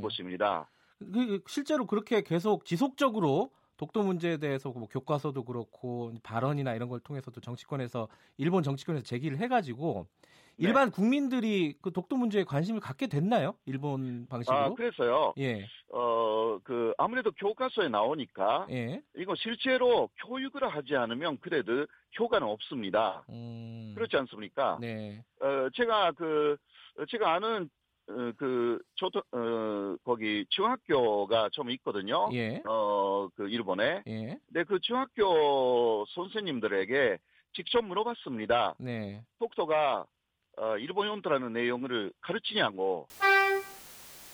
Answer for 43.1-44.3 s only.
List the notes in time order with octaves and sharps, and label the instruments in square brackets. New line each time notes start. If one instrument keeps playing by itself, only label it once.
[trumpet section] G4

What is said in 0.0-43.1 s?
것입니다. 그, 그 실제로 그렇게 계속 지속적으로 독도 문제에 대해서 뭐 교과서도 그렇고 발언이나 이런 걸 통해서도 정치권에서 일본 정치권에서 제기를 해가지고 네. 일반 국민들이 그 독도 문제에 관심을 갖게 됐나요? 일본 방식으로? 아, 그래서요, 예, 어, 그, 아무래도 교과서에 나오니까 예. 이거 실제로 교육을 하지 않으면 그래도 효과는 없습니다. 음, 그렇지 않습니까? 네, 어, 제가 그, 어, 제가 아는, 어, 그, 초등, 어, 거기, 중학교가 좀 있거든요. 예, 어, 그, 일본에. 예, 근데 그 중학교 선생님들에게 직접 물어봤습니다. 네, 독도가, 어, 일본 연도라는 내용을 가르치냐고.